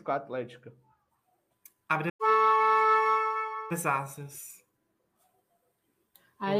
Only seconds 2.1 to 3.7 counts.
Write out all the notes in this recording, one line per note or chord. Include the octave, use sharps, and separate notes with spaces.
A4 C#6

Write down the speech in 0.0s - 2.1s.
com a Atlética. Abre